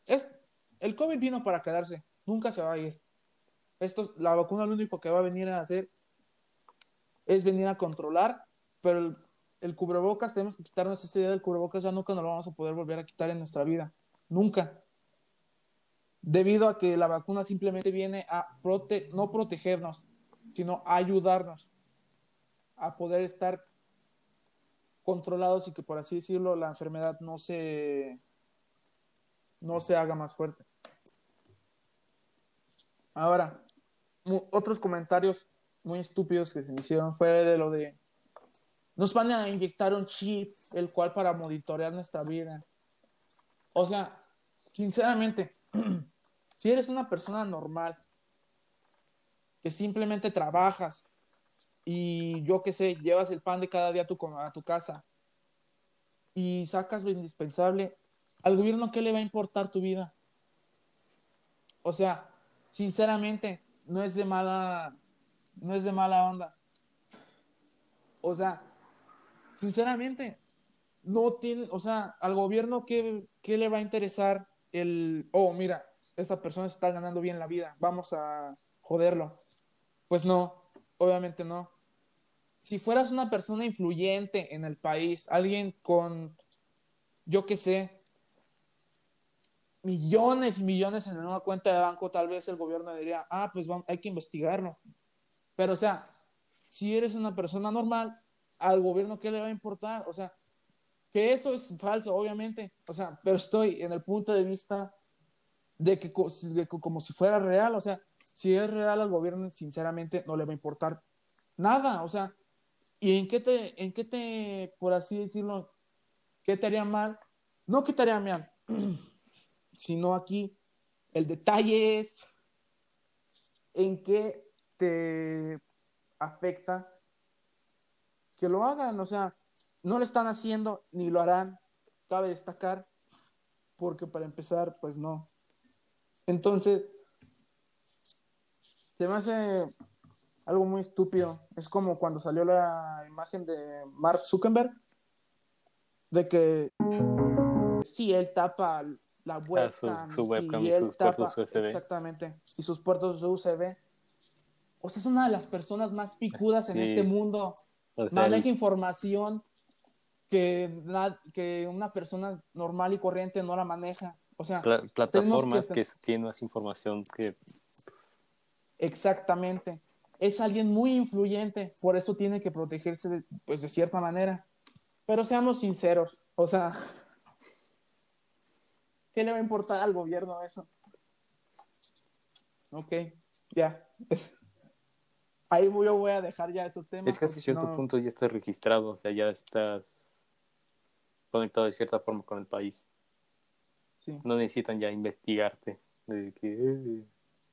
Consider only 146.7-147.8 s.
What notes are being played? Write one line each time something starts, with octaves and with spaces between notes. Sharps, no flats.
G#3
B2
C#2
C#4
G#3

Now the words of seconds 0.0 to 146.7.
es el COVID vino para quedarse, nunca se va a ir. Esto, la vacuna lo único que va a venir a hacer es venir a controlar, pero el, cubrebocas, tenemos que quitarnos esa idea del cubrebocas, ya nunca nos lo vamos a poder volver a quitar en nuestra vida. Nunca debido a que la vacuna simplemente viene a prote no protegernos, sino a ayudarnos a poder estar controlados y que por así decirlo la enfermedad no se no se haga más fuerte. Ahora, otros comentarios muy estúpidos que se hicieron fue de lo de nos van a inyectar un chip el cual para monitorear nuestra vida. O sea, sinceramente, si eres una persona normal, que simplemente trabajas y yo qué sé, llevas el pan de cada día a tu, a tu casa y sacas lo indispensable, al gobierno qué le va a importar tu vida? O sea, sinceramente, no es de mala, no es de mala onda. O sea, sinceramente, no tiene, o sea, al gobierno qué, qué le va a interesar el, oh, mira, esta persona está ganando bien la vida, vamos a joderlo. Pues no, obviamente no. Si fueras una persona influyente en el país, alguien con, yo qué sé, millones y millones en una cuenta de banco, tal vez el gobierno diría, ah, pues hay que investigarlo. Pero, o sea, si eres una persona normal, al gobierno, ¿qué le va a importar? O sea, que eso es falso, obviamente. O sea, pero estoy en el punto de vista de que, como si fuera real. O sea, si es real al gobierno, sinceramente, no le va a importar nada. O sea, ¿y en qué te, en qué te, por así decirlo, qué te haría mal? No que te haría mal, sino aquí el detalle es en qué te afecta que lo hagan, o sea, no lo están haciendo ni lo harán, cabe destacar, porque para empezar, pues no. Entonces, se me hace algo muy estúpido. Es como cuando salió la imagen de Mark Zuckerberg, de que